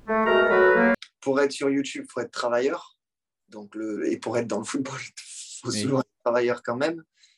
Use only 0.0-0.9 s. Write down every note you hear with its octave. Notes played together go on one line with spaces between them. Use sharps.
A3
B2 G#3 F#4 A#4 A#5
F#3 F#4 A4 B4
F#3 A#3